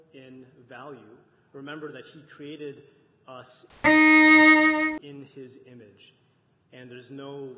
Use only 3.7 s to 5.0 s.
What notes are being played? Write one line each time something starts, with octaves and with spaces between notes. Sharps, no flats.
D#4